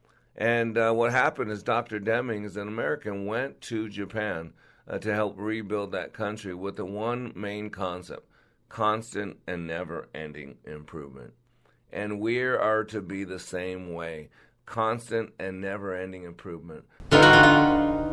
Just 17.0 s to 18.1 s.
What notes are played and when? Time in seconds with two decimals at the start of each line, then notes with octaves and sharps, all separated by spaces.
17.11 D3 G3 B3 D#4 F4
17.22 F#4
17.33 F4
17.43 F4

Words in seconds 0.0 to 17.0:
And uh, what happened is Dr. Demings, an American, went to Japan to help rebuild that country with the one main concept constant and never ending improvement. And we are to be the same way constant and never ending improvement.